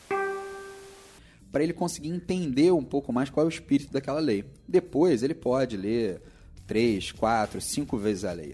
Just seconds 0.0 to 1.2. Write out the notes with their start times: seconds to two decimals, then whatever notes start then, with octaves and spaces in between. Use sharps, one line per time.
0.11 G4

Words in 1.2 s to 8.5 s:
Para ele conseguir entender um pouco mais qual é o espírito daquela lei. Depois, ele pode ler três, quatro, cinco vezes a lei.